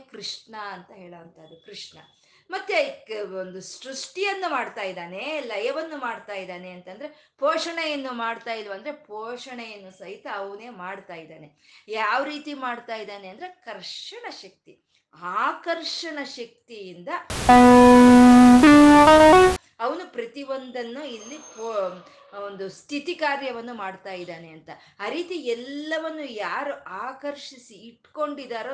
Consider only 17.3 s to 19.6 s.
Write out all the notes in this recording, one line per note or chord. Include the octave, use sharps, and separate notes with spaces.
B3
D#4
D4
D#4
D#4
F#4